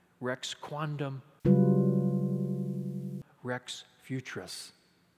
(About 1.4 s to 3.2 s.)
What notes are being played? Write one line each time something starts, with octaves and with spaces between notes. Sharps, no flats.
C#3 F#3 G3 F4 B4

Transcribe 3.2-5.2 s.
Rex Futurus,